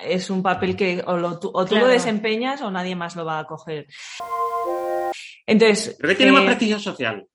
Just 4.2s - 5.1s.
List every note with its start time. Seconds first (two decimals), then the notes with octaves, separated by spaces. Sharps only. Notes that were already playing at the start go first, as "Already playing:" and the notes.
Already playing: A#4 F5 C6
4.64 F4 C5 D#5 G5